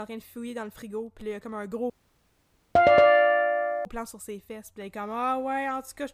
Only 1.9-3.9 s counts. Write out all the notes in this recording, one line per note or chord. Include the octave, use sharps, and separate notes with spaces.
F5
D5
D5